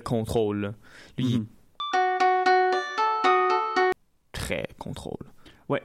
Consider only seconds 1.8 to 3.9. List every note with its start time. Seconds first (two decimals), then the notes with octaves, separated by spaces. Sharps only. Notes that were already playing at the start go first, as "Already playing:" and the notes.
Already playing: D6
1.93 F#4
2.20 F#4
2.46 F#4
2.72 D5
2.98 A4
3.24 F#4 D#6
3.50 A4
3.76 F#4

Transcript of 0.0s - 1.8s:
contrôle. là. Lui, il est